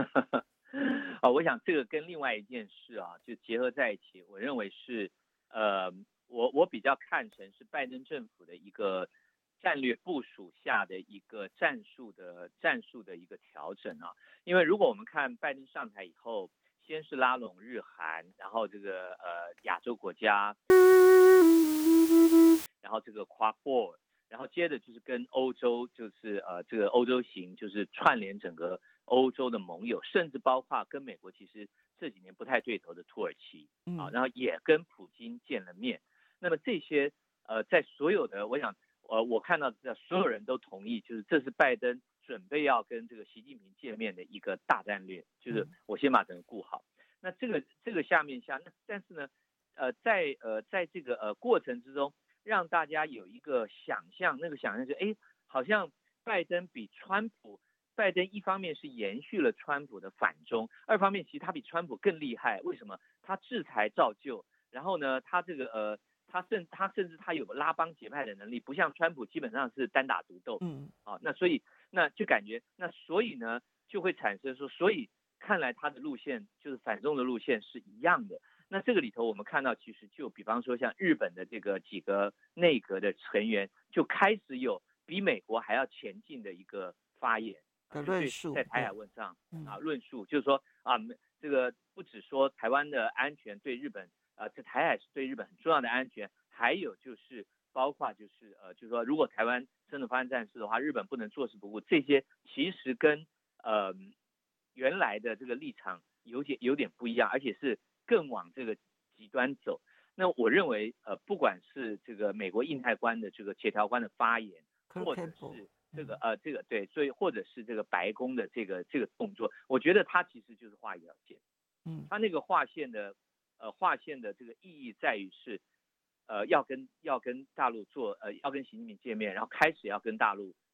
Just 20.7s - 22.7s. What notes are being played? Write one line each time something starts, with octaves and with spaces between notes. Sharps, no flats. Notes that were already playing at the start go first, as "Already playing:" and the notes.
Already playing: F#4
E4
D#4
E4
E4
E4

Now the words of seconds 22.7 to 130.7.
然后这个 Quad，然后接着就是跟欧洲，就是呃这个欧洲行，就是串联整个欧洲的盟友，甚至包括跟美国其实这几年不太对头的土耳其啊，然后也跟普京见了面。那么这些呃在所有的，我想呃我看到的所有人都同意，就是这是拜登准备要跟这个习近平见面的一个大战略，就是我先把整个顾好。那这个这个下面下，那但是呢，呃，在呃在这个呃过程之中，让大家有一个想象，那个想象就是，哎，好像拜登比川普，拜登一方面是延续了川普的反中，二方面其实他比川普更厉害。为什么？他制裁造就，然后呢，他这个呃，他甚他甚至他有拉帮结派的能力，不像川普基本上是单打独斗。嗯，啊，那所以那就感觉，那所以呢，就会产生说，所以。看来他的路线就是反中的路线是一样的。那这个里头，我们看到其实就比方说像日本的这个几个内阁的成员就开始有比美国还要前进的一个发言的论述，在台海问上啊论述，就是说啊，这个不只说台湾的安全对日本啊，这台海是对日本很重要的安全，还有就是包括就是呃，就是说如果台湾真的发生战事的话，日本不能坐视不顾。这些其实跟呃。原来的这个立场有点有点不一样，而且是更往这个极端走。那我认为，呃，不管是这个美国印太官的这个协调官的发言，或者是这个呃这个对，所以或者是这个白宫的这个这个动作，我觉得他其实就是画一条线。嗯，他那个画线的呃画线的这个意义在于是，呃要跟要跟大陆做呃要跟习近平见面，然后开始要跟大陆